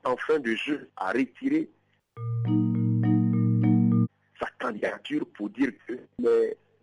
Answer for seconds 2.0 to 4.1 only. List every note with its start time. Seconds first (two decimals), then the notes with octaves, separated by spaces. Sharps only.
2.17 A#2
2.45 F#3 A#3 D#4
2.75 A#2
3.04 F#3 A#3 D#4
3.33 A#2
3.62 F#3 A#3 D#4
3.92 A#2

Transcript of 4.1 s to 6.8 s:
sa candidature pour dire que les